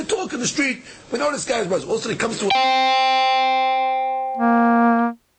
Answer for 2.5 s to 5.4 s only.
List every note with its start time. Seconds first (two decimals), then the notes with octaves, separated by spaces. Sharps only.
2.51 C5 G5
4.37 A#3